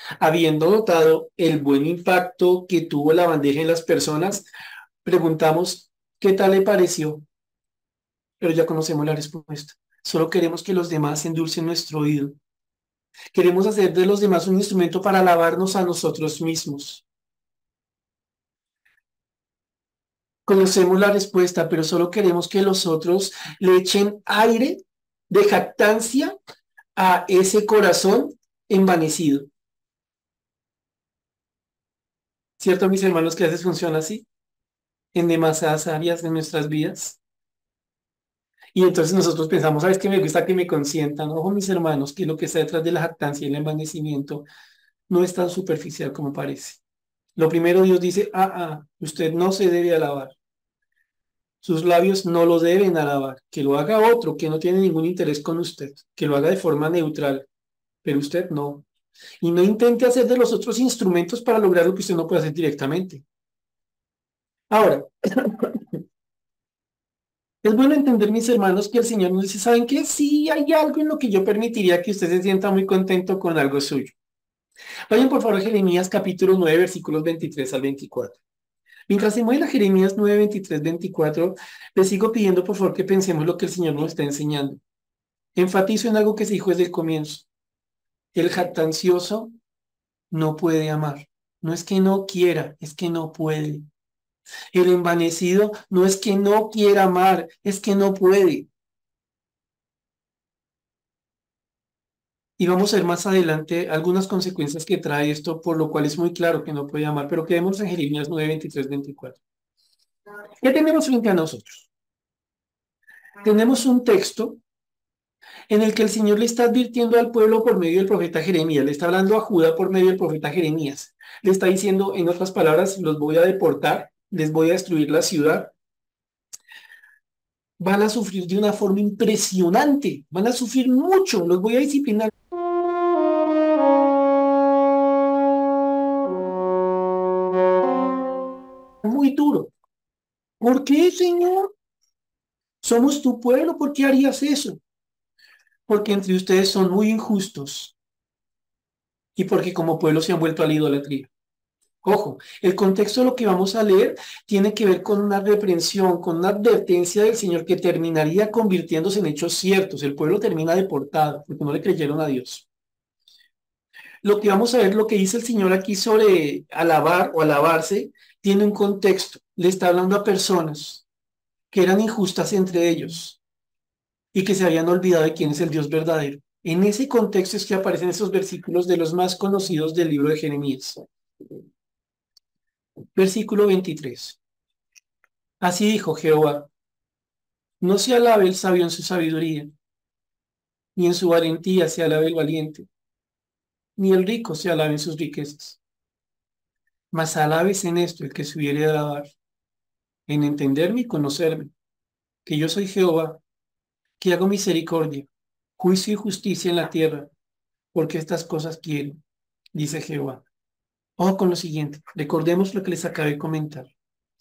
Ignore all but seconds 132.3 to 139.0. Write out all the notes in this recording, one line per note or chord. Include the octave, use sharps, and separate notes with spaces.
F4
F4
D#4
D#4
C#4
F#3
F#3
C4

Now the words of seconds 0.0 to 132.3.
habiendo notado el buen impacto que tuvo la bandeja en las personas, preguntamos, ¿qué tal le pareció? Pero ya conocemos la respuesta. Solo queremos que los demás endulcen nuestro oído. Queremos hacer de los demás un instrumento para alabarnos a nosotros mismos. Conocemos la respuesta, pero solo queremos que los otros le echen aire de jactancia a ese corazón envanecido. ¿Cierto, mis hermanos, que a veces funciona así? En demasiadas áreas de nuestras vidas. Y entonces nosotros pensamos, ¿sabes qué me gusta que me consientan? Ojo, mis hermanos, que lo que está detrás de la jactancia y el envanecimiento no es tan superficial como parece. Lo primero Dios dice, ah, ah, usted no se debe alabar. Sus labios no lo deben alabar. Que lo haga otro que no tiene ningún interés con usted. Que lo haga de forma neutral. Pero usted no. Y no intente hacer de los otros instrumentos para lograr lo que usted no puede hacer directamente. Ahora, es bueno entender, mis hermanos, que el Señor nos dice, ¿saben qué? Sí, hay algo en lo que yo permitiría que usted se sienta muy contento con algo suyo. Vayan por favor a Jeremías capítulo 9, versículos 23 al 24. Mientras la Jeremías 9, 23, 24, le sigo pidiendo por favor que pensemos lo que el Señor nos está enseñando. Enfatizo en algo que se dijo desde el comienzo. El jactancioso no puede amar. No es que no quiera, es que no puede. El envanecido no es que no quiera amar, es que no puede. Y vamos a ver más adelante algunas consecuencias que trae esto, por lo cual es muy claro que no puede amar, pero quedemos en Jeremías 9, 23, 24. ¿Qué tenemos frente a nosotros? Tenemos un texto en el que el Señor le está advirtiendo al pueblo por medio del profeta Jeremías, le está hablando a Judá por medio del profeta Jeremías. Le está diciendo, en otras palabras, los voy a deportar, les voy a destruir la ciudad, van a sufrir de una forma impresionante, van a sufrir mucho, los voy a disciplinar